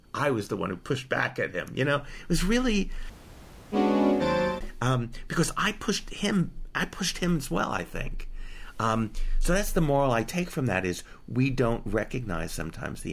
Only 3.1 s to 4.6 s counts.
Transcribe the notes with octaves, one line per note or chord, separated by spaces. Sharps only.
G#3 B3 C#4 D4 F#4
D#2 F#3 C5 A5 A6 D7